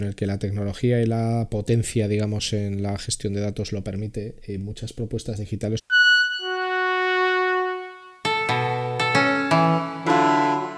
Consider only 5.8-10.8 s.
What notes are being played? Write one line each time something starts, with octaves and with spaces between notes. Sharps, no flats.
F#6
F#4
A4
B2
A4
C#4
E3
D3 F#3 D4 E4 F4